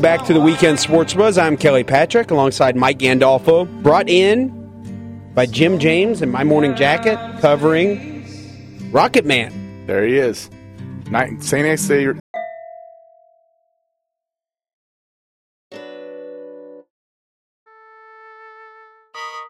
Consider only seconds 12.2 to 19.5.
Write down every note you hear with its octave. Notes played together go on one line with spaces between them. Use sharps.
E5 F5
F#3 D4 B4
A4
A#4 D#5 B5 C#6 D#6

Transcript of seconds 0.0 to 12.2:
back to the Weekend Sports Buzz. I'm Kelly Patrick alongside Mike Gandolfo, brought in by Jim James in My Morning Jacket covering Rocket Man. There he is. St. Xavier,